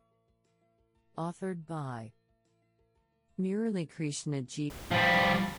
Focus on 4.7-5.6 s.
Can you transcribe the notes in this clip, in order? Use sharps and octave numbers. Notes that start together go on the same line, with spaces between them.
F3 G3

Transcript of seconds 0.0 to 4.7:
Authored by Murali Krishna G.